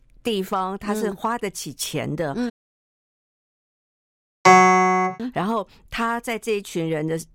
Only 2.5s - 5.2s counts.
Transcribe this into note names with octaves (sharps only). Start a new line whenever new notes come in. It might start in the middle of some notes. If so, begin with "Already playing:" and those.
F#3